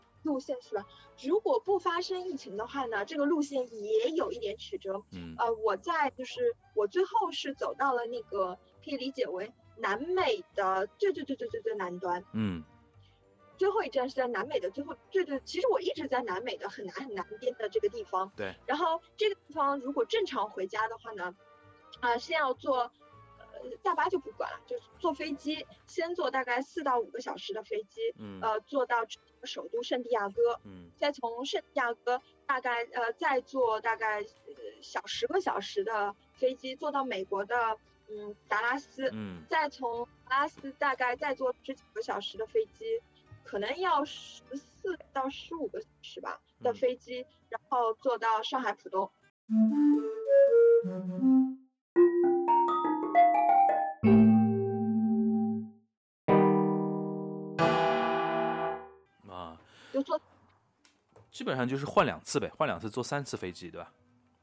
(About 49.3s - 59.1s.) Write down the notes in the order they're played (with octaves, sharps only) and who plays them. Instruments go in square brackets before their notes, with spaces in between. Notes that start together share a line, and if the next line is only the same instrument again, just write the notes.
[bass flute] A3
D4
A4
C#5
A#4
F#3
F#3
C4
[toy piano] F4
C#4
A#5
D#6
D#4
G4
F5
G#5
G5
D#5
[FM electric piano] A2 A3 A#3 G4 G5
[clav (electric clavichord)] D#3 G3 B3
[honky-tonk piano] D#2 E3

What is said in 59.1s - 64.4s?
啊，就坐，基本上就是换两次呗，换两次坐三次飞机，对吧？